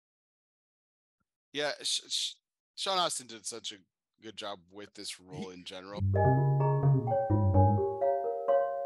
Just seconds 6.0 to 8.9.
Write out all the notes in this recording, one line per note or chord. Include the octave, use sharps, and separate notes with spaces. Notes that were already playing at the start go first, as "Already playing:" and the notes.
Already playing: G2
G4 A#4 D#5 G#5
C3
C#3 F4
G#4 D#5 A#5 C#6
C#3 G#4
C3
A#2
C#5 G5
G#2 F4
G2
G2 A#4 C#5 G#5
G#2
G4
C#5 F5 A#5
A#4
C#5 F5 C6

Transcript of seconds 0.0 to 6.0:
Yeah, Sh- Sh- Sean Astin did such a good job with this role in general.